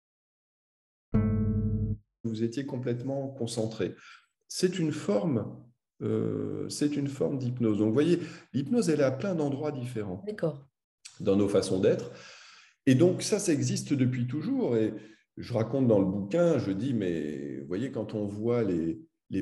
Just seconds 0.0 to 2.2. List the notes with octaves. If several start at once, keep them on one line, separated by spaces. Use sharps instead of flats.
F#1 G#2 G#3 A3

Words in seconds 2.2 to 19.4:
vous étiez complètement concentré. C'est une forme, euh, c'est une forme d'hypnose. Donc, vous voyez, l'hypnose, elle est à plein d'endroits différents. Dans nos façons d'être. Et donc, ça, ça existe depuis toujours. Et je raconte dans le bouquin, je dis, mais vous voyez, quand on voit les, les